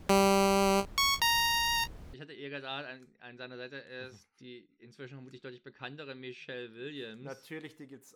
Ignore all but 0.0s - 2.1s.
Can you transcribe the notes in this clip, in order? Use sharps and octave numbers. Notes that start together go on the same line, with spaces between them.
G3
C#6
A#5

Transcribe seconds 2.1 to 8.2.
ich hatte eher gedacht, an, an, seiner Seite ist die inzwischen vermutlich deutlich bekanntere Michelle Williams. Natürlich, die gibt es